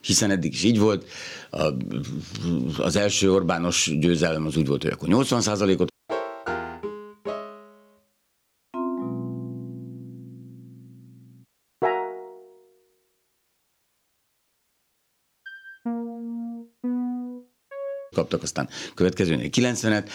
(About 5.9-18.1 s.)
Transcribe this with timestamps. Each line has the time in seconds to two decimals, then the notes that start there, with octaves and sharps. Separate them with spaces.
6.10 E4 G4 A4 A#4 C5 C#5
6.46 E2 F4 G4 A#4 F6 F#6
6.83 G#3
7.25 G#3 C#5 D#5 E5
8.74 C4 C#4 F4 E5 A#5 C6
8.98 B2 F#3 G#3
11.82 F#4 A#4 E5 F#5 G#5 A#5
15.46 G6
15.85 A#3
16.84 B3
17.71 C#5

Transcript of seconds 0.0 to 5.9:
Hiszen eddig is így volt. A, az első Orbános győzelem az úgy volt, hogy akkor 80%-ot